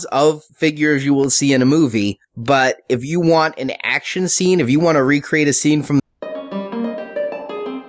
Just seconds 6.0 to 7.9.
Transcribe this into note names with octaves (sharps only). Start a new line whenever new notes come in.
D#5
C#4
G3
A#3
D#5
G4
D5
A5
G#4
C4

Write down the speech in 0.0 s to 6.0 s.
of figures you will see in a movie. But if you want an action scene, if you want to recreate a scene from